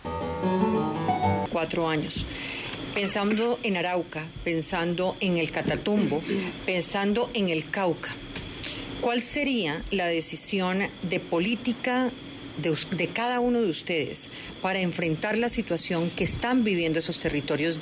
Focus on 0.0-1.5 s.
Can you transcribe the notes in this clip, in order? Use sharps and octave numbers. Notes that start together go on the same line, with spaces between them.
E2
E2
F#3
A3
D#3
E3
F#5
G2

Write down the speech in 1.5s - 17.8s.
cuatro años, pensando en Arauca, pensando en el Catatumbo, pensando en el Cauca. ¿Cuál sería la decisión de política de, cada uno de ustedes para enfrentar la situación que están viviendo esos territorios